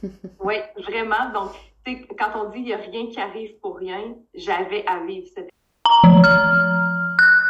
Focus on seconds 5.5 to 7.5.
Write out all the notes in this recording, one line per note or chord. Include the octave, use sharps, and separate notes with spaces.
A#5
F3
F6
F#6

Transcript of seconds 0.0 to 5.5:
oui, vraiment. Donc, quand on dit il n'y a rien qui arrive pour rien, j'avais à vivre cette